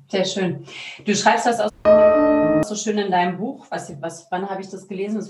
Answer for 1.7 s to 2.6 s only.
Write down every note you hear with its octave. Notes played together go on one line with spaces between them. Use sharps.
A3 D#5
D4
D#3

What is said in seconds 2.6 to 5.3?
so schön in deinem Buch. Was, was, wann habe ich das gelesen? Es